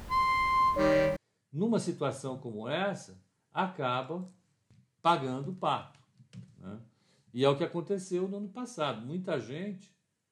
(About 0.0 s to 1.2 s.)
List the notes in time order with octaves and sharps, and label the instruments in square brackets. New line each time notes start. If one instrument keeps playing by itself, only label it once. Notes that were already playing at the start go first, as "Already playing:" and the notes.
[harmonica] C6
[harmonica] D#3 G3 [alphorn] C#5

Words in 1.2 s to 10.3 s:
numa situação como essa, acaba pagando o pato. Né? E é o que aconteceu no ano passado. Muita gente